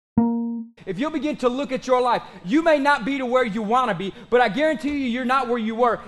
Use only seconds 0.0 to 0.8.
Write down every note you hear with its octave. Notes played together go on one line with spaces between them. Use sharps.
A#3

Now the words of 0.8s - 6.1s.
If you'll begin to look at your life, you may not be to where you want to be, but I guarantee you, you're not where you were.